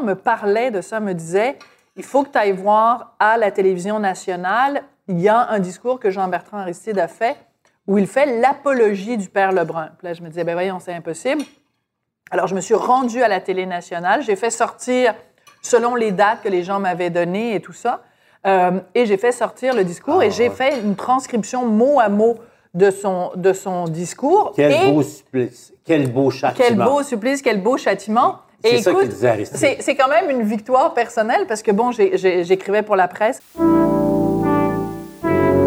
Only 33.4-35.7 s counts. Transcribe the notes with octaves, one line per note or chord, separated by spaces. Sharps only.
A1 A2 G3 D4 E4
D4
G1 F#2 C#3 F#3 E4